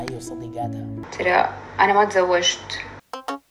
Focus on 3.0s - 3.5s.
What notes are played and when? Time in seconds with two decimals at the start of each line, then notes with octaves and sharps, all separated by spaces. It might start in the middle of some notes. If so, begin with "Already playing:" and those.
3.13 C4
3.28 C#3 C#4